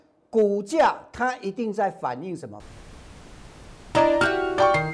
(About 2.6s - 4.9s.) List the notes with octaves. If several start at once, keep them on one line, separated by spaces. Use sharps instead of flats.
D4 E4 D5 D#5 A#5
F#4 G4 E5 F6
D5 G5 C#6
D#3 C7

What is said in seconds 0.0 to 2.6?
股价它一定在反映什么？